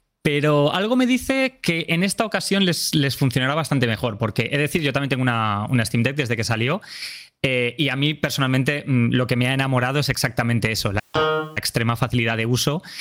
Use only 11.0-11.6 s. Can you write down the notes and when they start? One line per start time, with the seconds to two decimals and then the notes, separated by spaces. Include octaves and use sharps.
11.15 D#3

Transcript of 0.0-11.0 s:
pero algo me dice que en esta ocasión les, funcionará bastante mejor, porque es decir, yo también tengo una, Steam Deck desde que salió. Eh, y a mí personalmente mm, lo que me ha enamorado es exactamente eso, la